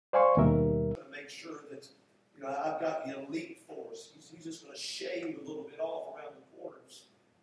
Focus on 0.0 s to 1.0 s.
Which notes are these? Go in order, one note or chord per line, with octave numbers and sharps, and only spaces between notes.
C5 D5 F5 G#5 C6 C#6
D#2 B2 G3 A#4 E5